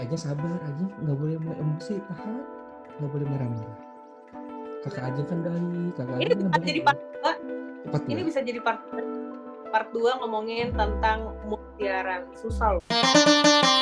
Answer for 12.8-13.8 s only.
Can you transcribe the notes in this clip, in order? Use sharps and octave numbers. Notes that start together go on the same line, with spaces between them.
A#3
C4
D4
D4
D4
C4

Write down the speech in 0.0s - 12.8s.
aja sabar, aja nggak boleh mulai emosi, tahan, nggak boleh marah-marah. Kakak aja kan baik, kakak ini aja bisa kan jadi part Cepat ini bisa jadi part part 2 ngomongin tentang mood siaran susah